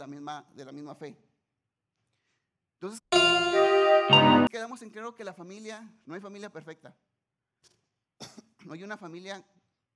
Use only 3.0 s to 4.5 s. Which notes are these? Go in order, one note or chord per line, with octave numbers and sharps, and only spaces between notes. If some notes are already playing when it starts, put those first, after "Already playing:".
F4 F5
G4 D#5
C#2 G2 B3 D#4 A#5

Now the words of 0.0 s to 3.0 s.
la misma, de la misma fe. Entonces